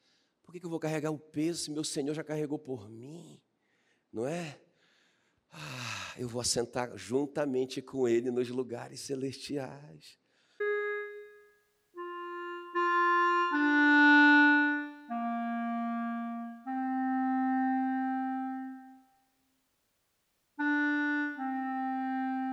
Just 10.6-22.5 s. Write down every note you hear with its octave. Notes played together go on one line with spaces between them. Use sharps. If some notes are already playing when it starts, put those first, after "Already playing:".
Already playing: G#4
F4
F4
D4
A#3
C4
D4
C4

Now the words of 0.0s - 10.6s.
por que, eu vou carregar o peso se meu Senhor já carregou por mim? Não é? Ah, eu vou assentar juntamente com Ele nos lugares celestiais.